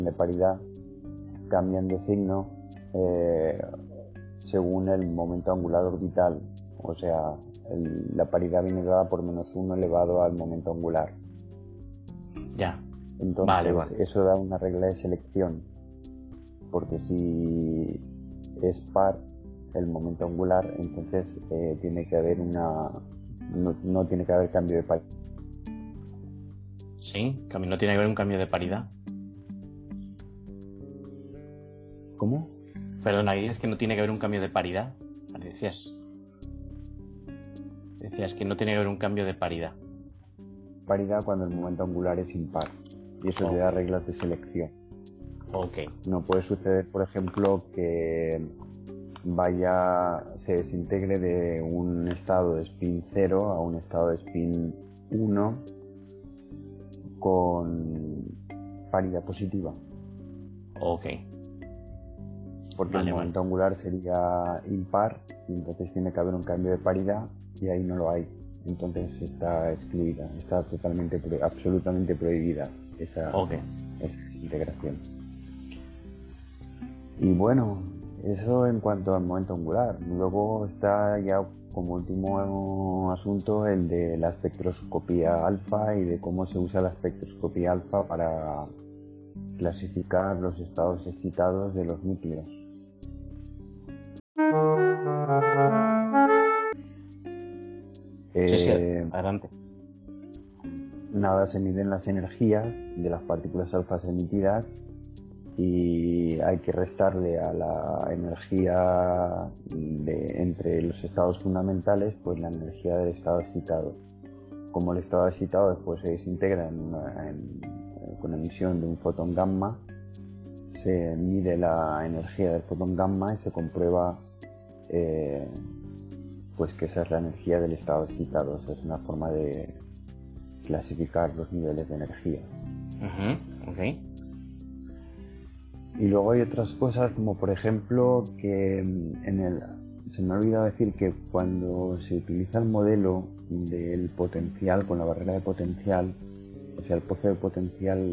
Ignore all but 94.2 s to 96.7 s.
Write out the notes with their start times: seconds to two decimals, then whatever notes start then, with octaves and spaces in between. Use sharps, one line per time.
94.38 D#4
94.52 D#3
94.76 F#4
95.02 D3
95.27 C#3
95.41 A4
95.55 C#3
95.69 A3
96.12 C#4
96.28 A4